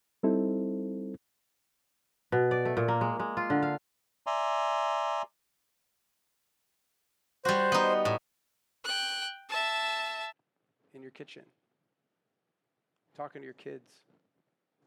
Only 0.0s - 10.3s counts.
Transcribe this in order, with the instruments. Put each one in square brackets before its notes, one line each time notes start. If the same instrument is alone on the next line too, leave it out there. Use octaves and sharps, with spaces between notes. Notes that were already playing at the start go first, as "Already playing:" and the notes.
[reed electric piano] G3 C4 D#4 E4 A4 C5
[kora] B2
D5
A3
A#2
A#3
G#3
G#3
F4
D3
F5
[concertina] D5 E5 G#5 A#5 C6
[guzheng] G3 F#4 [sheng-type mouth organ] C5
[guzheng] B3 D#4
A2
[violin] G5 F#6
E5 A5